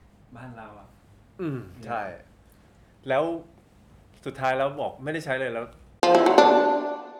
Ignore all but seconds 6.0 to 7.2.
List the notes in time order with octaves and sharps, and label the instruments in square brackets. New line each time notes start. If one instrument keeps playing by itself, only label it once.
[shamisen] F3
E4
F#3
D4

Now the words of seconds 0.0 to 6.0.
บ้านเราอะอืมใช่แล้วสุดท้ายแล้วบอกไม่ได้ใช้เลยแล้ว